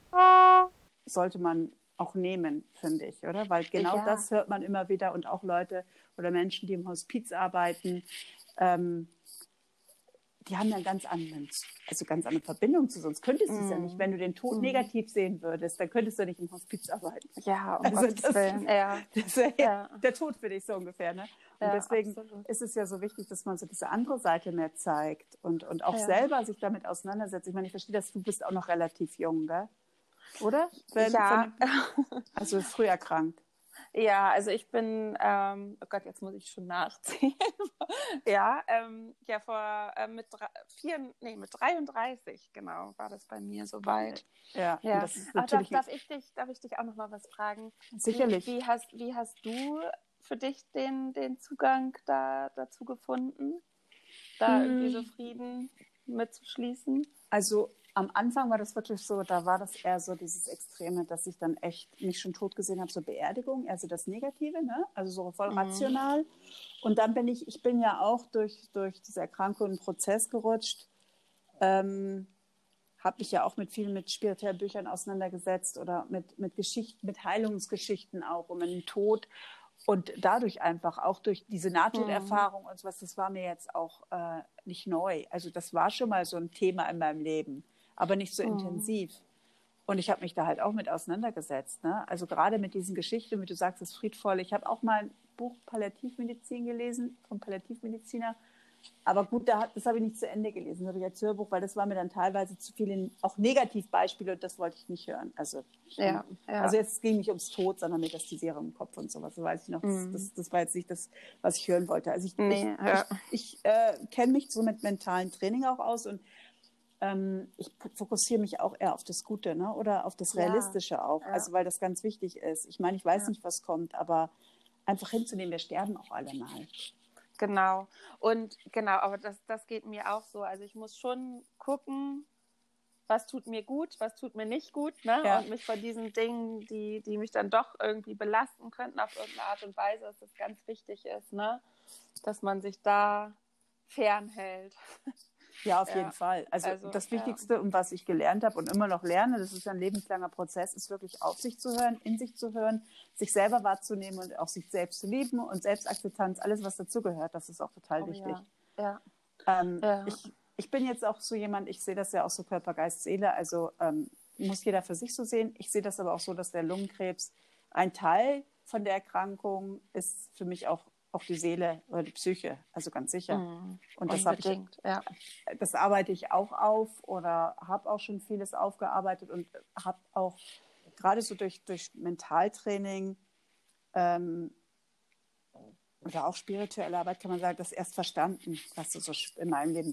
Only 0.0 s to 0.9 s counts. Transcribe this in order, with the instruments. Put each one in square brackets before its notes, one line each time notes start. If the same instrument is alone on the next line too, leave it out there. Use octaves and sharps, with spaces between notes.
[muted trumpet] F#4